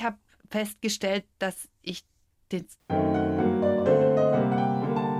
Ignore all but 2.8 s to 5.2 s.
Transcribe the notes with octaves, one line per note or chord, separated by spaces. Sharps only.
F#2 D#3 A3 C4 G5
F#5
G2 F#3 A#3 F#5
D5
D5
D3 A3 C4 C5
C5
D#5
C3 G3 A#3 F#5
F#5
G5
D3 G3 A#3
A5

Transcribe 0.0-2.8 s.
habe festgestellt, dass ich den,